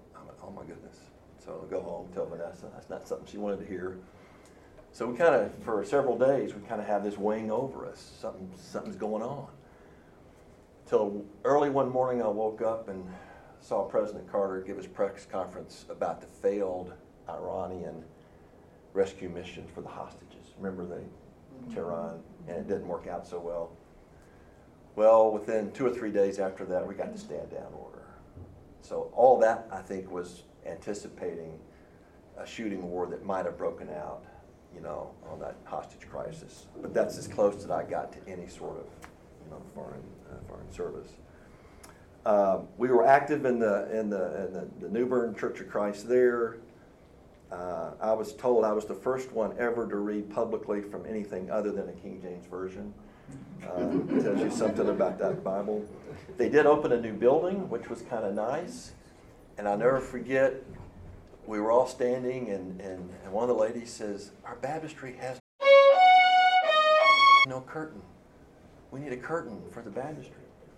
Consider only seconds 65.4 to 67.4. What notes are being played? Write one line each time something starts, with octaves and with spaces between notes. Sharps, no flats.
C#5
F#5
D#5
C#6